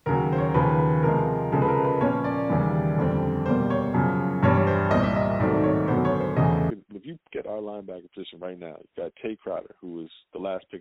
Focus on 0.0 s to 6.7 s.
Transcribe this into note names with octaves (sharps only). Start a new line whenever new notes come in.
D#2 C#3 F#3 A#4
C5
C#5
D#2 C#3 F3 B4
B4
C3 F3 G#3 A#4
C#3 F3 G#3 A4
B4
A#4
B4
A#2 F3 A#3 C#4 C#5
D5
D#2 C#3 E3 G3
F2 D3 G3 C4
B2 G3 A#3 C5
C#5
F#2 C#3 F3
G2 E3 G3 C#5
C#5
C5
C2 A#2 G3 D#5
E5
D#5
G#2 D#3 F#3 A3 C4 D5
C#5
F#2 D3 F#3 B3 C5
C#5
C5
E2 C#3 E3 A3 D#5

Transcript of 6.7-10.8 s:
at if you get our linebacker position right now, you got Tae Crowder, who was the last pick